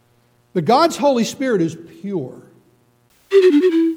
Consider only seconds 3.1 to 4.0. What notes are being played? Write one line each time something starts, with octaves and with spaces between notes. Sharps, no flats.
G4
F#4
D4
F#4
E4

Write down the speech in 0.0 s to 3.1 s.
But God's Holy Spirit is pure